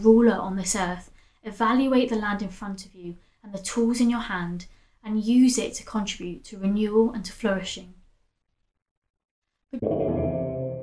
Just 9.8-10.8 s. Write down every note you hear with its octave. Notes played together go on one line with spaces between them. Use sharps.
G2
D#3
C3
E2
C3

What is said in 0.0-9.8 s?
ruler on this earth. Evaluate the land in front of you and the tools in your hand and use it to contribute to renewal and to flourishing. But